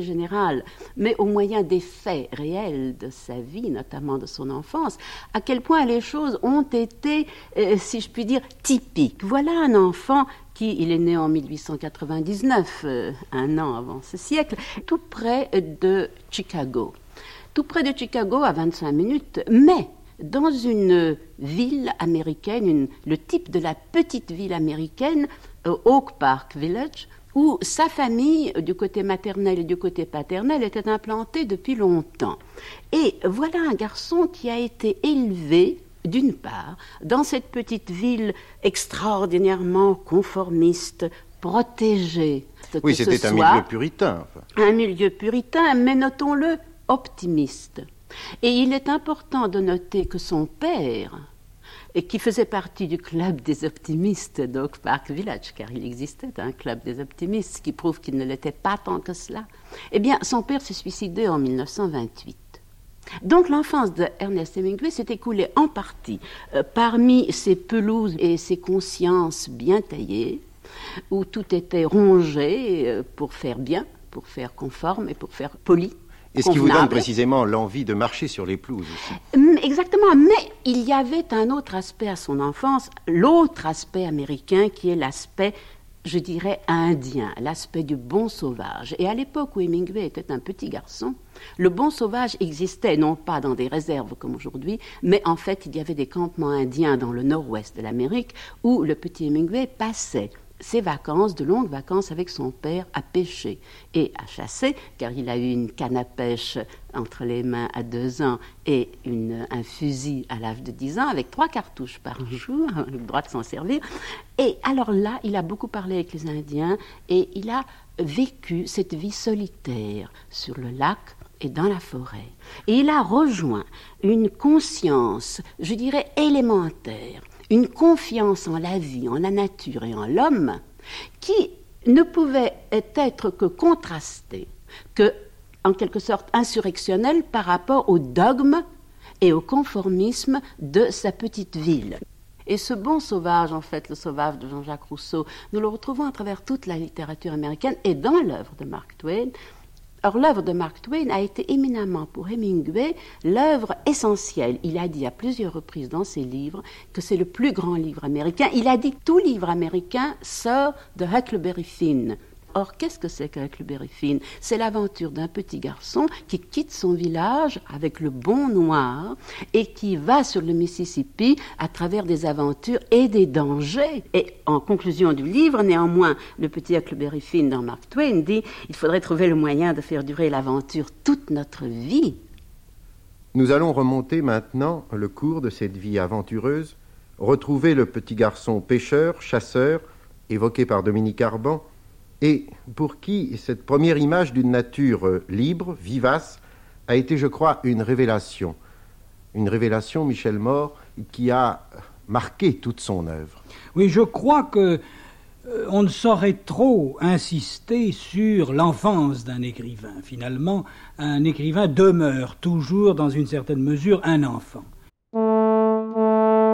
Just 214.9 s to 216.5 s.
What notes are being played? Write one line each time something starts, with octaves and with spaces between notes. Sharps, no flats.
A3
A3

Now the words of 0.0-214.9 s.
générales, mais au moyen des faits réels de sa vie, notamment de son enfance, à quel point les choses ont été, euh, si je puis dire, typiques. Voilà un enfant qui, il est né en 1899, euh, un an avant ce siècle, tout près de Chicago. Tout près de Chicago, à 25 minutes, mais dans une ville américaine, le type de la petite ville américaine, euh, Oak Park Village, où sa famille, du côté maternel et du côté paternel, était implantée depuis longtemps. Et voilà un garçon qui a été élevé, d'une part, dans cette petite ville extraordinairement conformiste, protégée. Oui, c'était un milieu puritain. Un milieu puritain, mais notons-le, optimiste. Et il est important de noter que son père, qui faisait partie du club des optimistes d'Oak Park Village, car il existait un club des optimistes, qui prouve qu'il ne l'était pas tant que cela, eh bien, son père s'est suicidé en 1928. Donc l'enfance de Ernest Hemingway s'est écoulée en partie euh, parmi ces pelouses et ces consciences bien taillées, où tout était rongé euh, pour faire bien, pour faire conforme et pour faire poli. Et ce qui vous donne précisément l'envie de marcher sur les pelouses aussi. Exactement, mais il y avait un autre aspect à son enfance, l'autre aspect américain qui est l'aspect, je dirais, indien, l'aspect du bon sauvage. Et à l'époque où Hemingway était un petit garçon, le bon sauvage existait non pas dans des réserves comme aujourd'hui, mais en fait il y avait des campements indiens dans le nord-ouest de l'Amérique où le petit Hemingway passait ses vacances, de longues vacances avec son père à pêcher et à chasser, car il a eu une canne à pêche entre les mains à deux ans et une, un fusil à l'âge de dix ans, avec trois cartouches par mhm. jour, le droit de s'en servir. Et alors là, il a beaucoup parlé avec les Indiens et il a vécu cette vie solitaire sur le lac et dans la forêt. Et il a rejoint une conscience, je dirais, élémentaire une confiance en la vie, en la nature et en l'homme qui ne pouvait être que contrastée, que en quelque sorte insurrectionnelle par rapport au dogme et au conformisme de sa petite ville. Et ce bon sauvage, en fait, le sauvage de Jean-Jacques Rousseau, nous le retrouvons à travers toute la littérature américaine et dans l'œuvre de Mark Twain. Or, l'œuvre de Mark Twain a été éminemment pour Hemingway l'œuvre essentielle. Il a dit à plusieurs reprises dans ses livres que c'est le plus grand livre américain. Il a dit tout livre américain sort de Huckleberry Finn. Or, qu'est-ce que c'est qu'avec le Finn C'est l'aventure d'un petit garçon qui quitte son village avec le bon noir et qui va sur le Mississippi à travers des aventures et des dangers. Et en conclusion du livre, néanmoins, le petit Huckleberry Finn dans Mark Twain dit il faudrait trouver le moyen de faire durer l'aventure toute notre vie. Nous allons remonter maintenant le cours de cette vie aventureuse, retrouver le petit garçon pêcheur, chasseur, évoqué par Dominique Arban, et pour qui cette première image d'une nature euh, libre, vivace, a été, je crois, une révélation. Une révélation, Michel Mort, qui a marqué toute son œuvre. Oui, je crois que euh, on ne saurait trop insister sur l'enfance d'un écrivain. Finalement, un écrivain demeure toujours, dans une certaine mesure, un enfant.